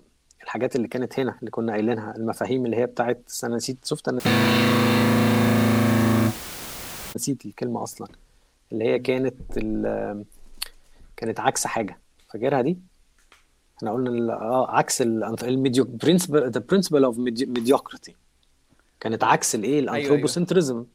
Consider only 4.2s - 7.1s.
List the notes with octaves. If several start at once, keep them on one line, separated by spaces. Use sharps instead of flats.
A2 B3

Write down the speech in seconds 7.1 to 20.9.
نسيت الكلمة أصلا اللي هي كانت كانت عكس حاجة. فاكرها دي؟ إحنا قلنا آه عكس ال medio principle the principle of mediocrity كانت عكس الايه ال anthropocentrism أيوة.